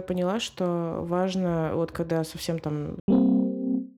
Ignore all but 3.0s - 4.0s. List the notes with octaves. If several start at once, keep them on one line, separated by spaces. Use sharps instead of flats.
G3 A#3 C4